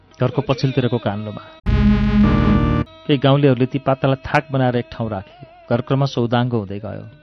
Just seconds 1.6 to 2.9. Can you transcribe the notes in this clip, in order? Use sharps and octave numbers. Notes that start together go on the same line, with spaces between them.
G1 C2 G#3
D#2 A#2 D4